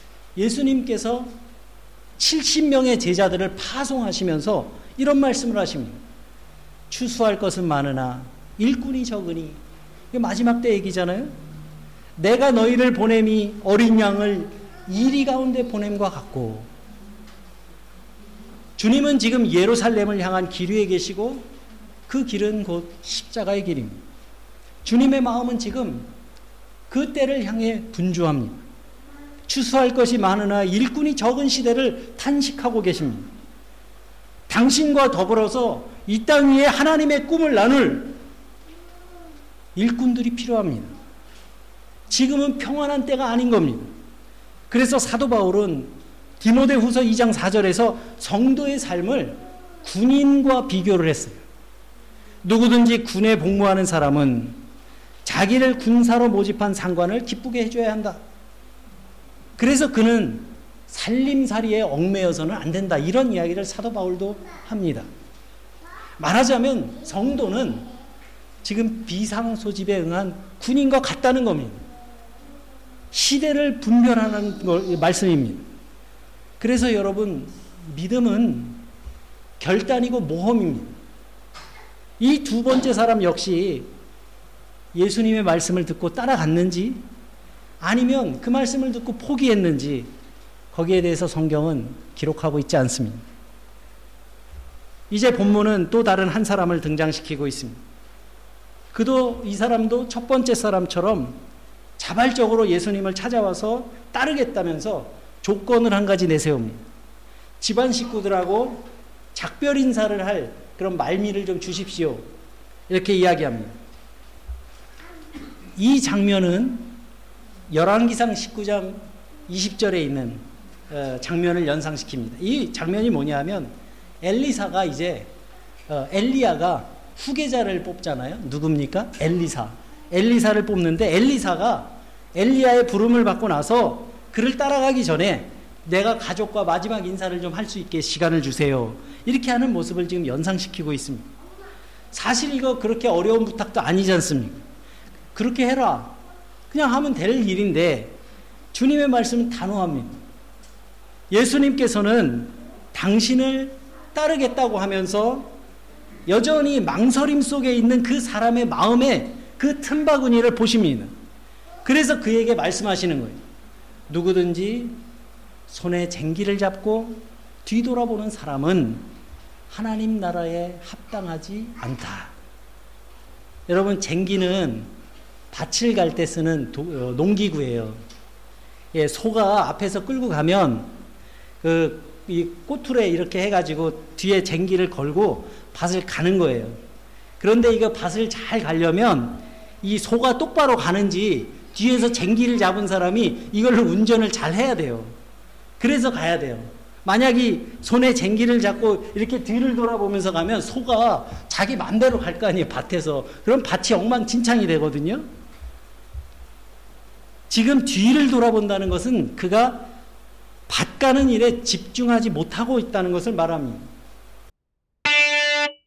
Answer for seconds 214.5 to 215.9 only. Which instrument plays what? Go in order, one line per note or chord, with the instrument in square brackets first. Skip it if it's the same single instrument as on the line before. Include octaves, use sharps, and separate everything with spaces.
[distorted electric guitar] D4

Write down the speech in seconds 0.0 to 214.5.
예수님께서 70명의 제자들을 파송하시면서 이런 말씀을 하십니다. 추수할 것은 많으나 일꾼이 적으니 마지막 때 얘기잖아요. 내가 너희를 보냄이 어린 양을 이리 가운데 보냄과 같고 주님은 지금 예루살렘을 향한 길 위에 계시고 그 길은 곧 십자가의 길입니다. 주님의 마음은 지금 그 때를 향해 분주합니다. 추수할 것이 많으나 일꾼이 적은 시대를 탄식하고 계십니다. 당신과 더불어서 이땅 위에 하나님의 꿈을 나눌 일꾼들이 필요합니다. 지금은 평안한 때가 아닌 겁니다. 그래서 사도 바울은 디모데 후서 2장 4절에서 성도의 삶을 군인과 비교를 했어요. 누구든지 군에 복무하는 사람은 자기를 군사로 모집한 상관을 기쁘게 해줘야 한다. 그래서 그는 살림살이에 얽매여서는 안 된다. 이런 이야기를 사도 바울도 합니다. 말하자면 성도는 지금 비상 소집에 응한 군인과 같다는 겁니다. 시대를 분별하는 걸, 말씀입니다. 그래서 여러분, 믿음은 결단이고 모험입니다. 이두 번째 사람 역시 예수님의 말씀을 듣고 따라갔는지 아니면 그 말씀을 듣고 포기했는지 거기에 대해서 성경은 기록하고 있지 않습니다. 이제 본문은 또 다른 한 사람을 등장시키고 있습니다. 그도 이 사람도 첫 번째 사람처럼 자발적으로 예수님을 찾아와서 따르겠다면서 조건을 한 가지 내세웁니다. 집안 식구들하고 작별 인사를 할 그런 말미를 좀 주십시오. 이렇게 이야기합니다. 이 장면은 열왕기상 19장 20절에 있는 어, 장면을 연상시킵니다. 이 장면이 뭐냐면 엘리사가 이제 어, 엘리야가 후계자를 뽑잖아요. 누굽니까? 엘리사. 엘리사를 뽑는데 엘리사가 엘리야의 부름을 받고 나서 그를 따라가기 전에 내가 가족과 마지막 인사를 좀할수 있게 시간을 주세요. 이렇게 하는 모습을 지금 연상시키고 있습니다. 사실 이거 그렇게 어려운 부탁도 아니지 않습니까? 그렇게 해라. 그냥 하면 될 일인데 주님의 말씀은 단호합니다. 예수님께서는 당신을 따르겠다고 하면서 여전히 망설임 속에 있는 그 사람의 마음에 그 틈바구니를 보십니다. 그래서 그에게 말씀하시는 거예요. 누구든지 손에 쟁기를 잡고 뒤돌아보는 사람은 하나님 나라에 합당하지 않다. 여러분, 쟁기는 밭을 갈때 쓰는 도, 어, 농기구예요. 예, 소가 앞에서 끌고 가면 그, 이 꼬투레 이렇게 해가지고 뒤에 쟁기를 걸고 밭을 가는 거예요. 그런데 이거 밭을 잘 가려면 이 소가 똑바로 가는지 뒤에서 쟁기를 잡은 사람이 이걸 운전을 잘 해야 돼요. 그래서 가야 돼요. 만약에 손에 쟁기를 잡고 이렇게 뒤를 돌아보면서 가면 소가 자기 맘대로 갈거 아니에요, 밭에서. 그럼 밭이 엉망진창이 되거든요. 지금 뒤를 돌아본다는 것은 그가 밭 가는 일에 집중하지 못하고 있다는 것을 말합니다.